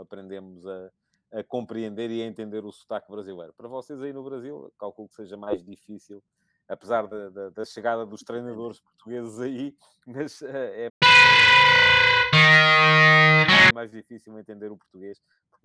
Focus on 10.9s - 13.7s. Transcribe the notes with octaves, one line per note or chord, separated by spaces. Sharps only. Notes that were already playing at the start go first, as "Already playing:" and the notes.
B4 C5
D#3
F#3 G#3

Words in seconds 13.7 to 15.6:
mais difícil entender o português, porque